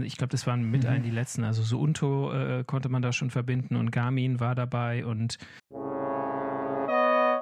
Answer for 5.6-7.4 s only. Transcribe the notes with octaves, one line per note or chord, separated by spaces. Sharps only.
C2 A2 C#3
B3 C#5 D#5 F#5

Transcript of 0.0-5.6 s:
Ich glaube, das waren mit mhm. ein die letzten. Also so Unto äh, konnte man da schon verbinden und Garmin war dabei und